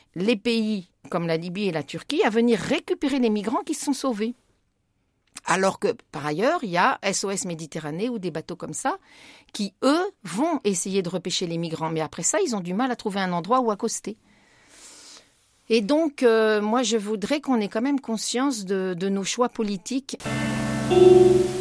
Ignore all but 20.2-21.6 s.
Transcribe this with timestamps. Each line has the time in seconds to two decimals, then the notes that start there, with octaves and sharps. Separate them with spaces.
20.25 C2 A3 D4
20.90 F4 F#4